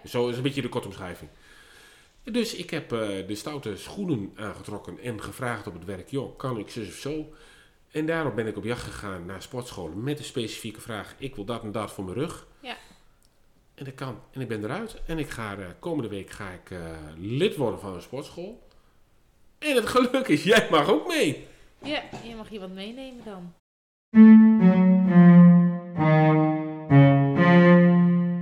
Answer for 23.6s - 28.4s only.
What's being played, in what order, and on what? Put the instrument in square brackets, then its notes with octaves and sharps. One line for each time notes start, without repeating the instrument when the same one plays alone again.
[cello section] A3
F#3
F3
D#3
C#3
F3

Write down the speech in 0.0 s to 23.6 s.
Zo is een beetje de korte omschrijving. Dus ik heb eh, de stoute schoenen aangetrokken en gevraagd op het werk, joh, kan ik zus of zo? En daarop ben ik op jacht gegaan naar sportscholen met de specifieke vraag, ik wil dat en dat voor mijn rug. Ja. En dat kan. En ik ben eruit. En ik ga, eh, komende week ga ik lid worden van een sportschool. En het geluk is, jij mag ook mee. Ja, je mag hier wat meenemen dan.